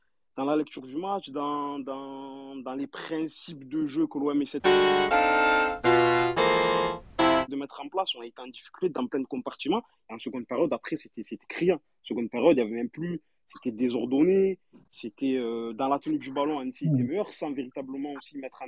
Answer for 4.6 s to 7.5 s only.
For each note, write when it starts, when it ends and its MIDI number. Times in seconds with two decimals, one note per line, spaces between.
4.65 5.05 50
4.65 5.05 55
4.65 5.05 56
4.65 5.05 66
5.10 5.73 60
5.10 5.73 62
5.10 5.73 63
5.10 5.73 69
5.10 5.73 77
5.84 6.30 47
5.84 6.30 65
6.37 6.93 52
6.37 6.93 53
6.37 6.93 56
6.37 6.93 58
6.37 6.93 69
6.37 6.93 72
7.18 7.42 41
7.18 7.42 48
7.18 7.42 60
7.18 7.42 64